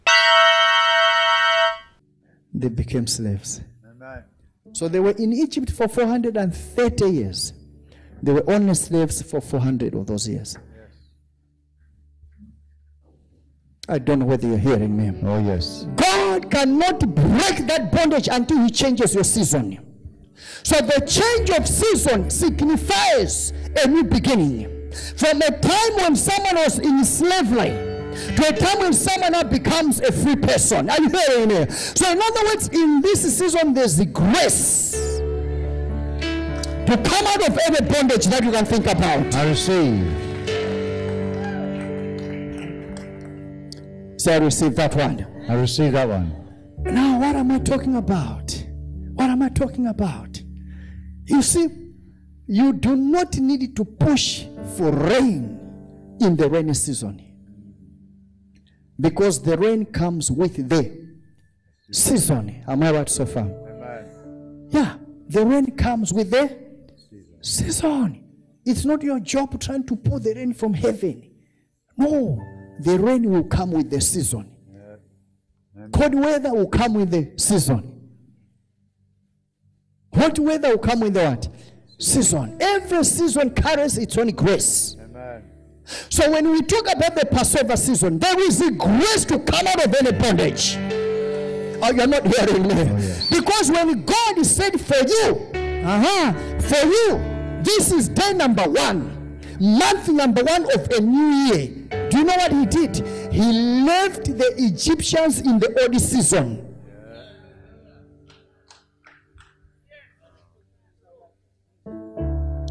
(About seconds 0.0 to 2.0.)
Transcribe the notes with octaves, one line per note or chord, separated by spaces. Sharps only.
E5 A#5 C#6 F#6 G6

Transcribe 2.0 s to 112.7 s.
they became slaves. Amen. So they were in Egypt for 430 years. They were only slaves for 400 of those years. I don't know whether you're hearing me. Oh, yes. God cannot break that bondage until He changes your season. So the change of season signifies a new beginning. From a time when someone was in slavery, to a time when someone now becomes a free person. Are you hearing me? So, in other words, in this season, there's the grace to come out of every bondage that you can think about. I receive. Say, I receive that one. I receive that one. Now, what am I talking about? What am I talking about? You see, you do not need to push for rain in the rainy season because the rain comes with the season. Am I right so far? Yeah, the rain comes with the season. It's not your job trying to pour the rain from heaven. No, the rain will come with the season. Cold weather will come with the season. Hot weather will come with the what? Season. Every season carries its own grace. So when we talk about the Passover season, there is a grace to come out of any bondage. Oh, you're not hearing me. Because when God said for you, uh-huh, for you, this is day number one, month number one of a new year. Do you know what he did? He left the Egyptians in the old season.